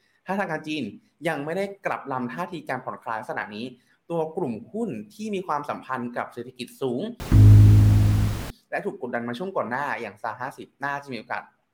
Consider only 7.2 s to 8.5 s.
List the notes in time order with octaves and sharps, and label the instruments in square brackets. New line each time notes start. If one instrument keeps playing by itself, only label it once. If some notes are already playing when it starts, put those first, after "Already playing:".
[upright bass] G#1 E2